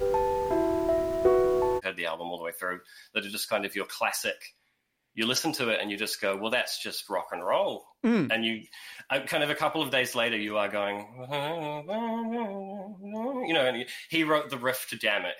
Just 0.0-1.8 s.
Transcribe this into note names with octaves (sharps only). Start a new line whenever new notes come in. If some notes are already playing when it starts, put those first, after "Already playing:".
Already playing: G4 B4
A5
E4 F#4
E5
F#4 B4
A5